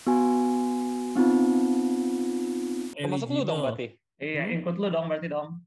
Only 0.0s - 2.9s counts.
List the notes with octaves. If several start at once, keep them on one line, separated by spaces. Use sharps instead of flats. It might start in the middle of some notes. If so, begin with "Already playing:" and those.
B3 F#4 G#5
B3 C4 D#4 F4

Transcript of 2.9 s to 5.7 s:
Termasuk lu dong berarti. Iya, Hmm? include lu dong berarti dong.